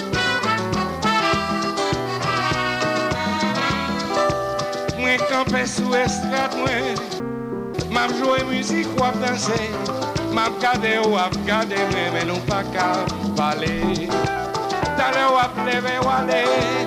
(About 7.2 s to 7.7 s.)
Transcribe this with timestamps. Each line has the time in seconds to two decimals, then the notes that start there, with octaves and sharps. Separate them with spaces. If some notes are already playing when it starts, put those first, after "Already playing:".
Already playing: C3 A#3
7.52 G3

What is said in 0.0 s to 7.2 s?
kampe sou estrat mwen